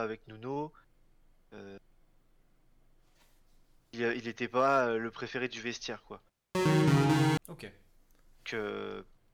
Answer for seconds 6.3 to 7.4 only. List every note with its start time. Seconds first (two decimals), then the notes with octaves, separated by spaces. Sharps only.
6.55 F#3
6.65 D#3
6.88 C#3
7.10 D#3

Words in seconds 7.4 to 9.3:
Ok. Que